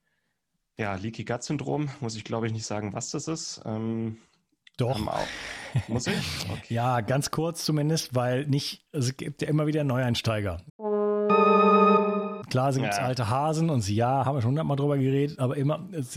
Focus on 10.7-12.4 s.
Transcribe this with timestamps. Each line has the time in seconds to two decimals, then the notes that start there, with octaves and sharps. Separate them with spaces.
10.82 G#3
11.30 G3 A4 D#6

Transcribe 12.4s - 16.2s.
Klar sind ja. es alte Hasen und sie, ja, haben wir schon hundertmal drüber geredet, aber immer ist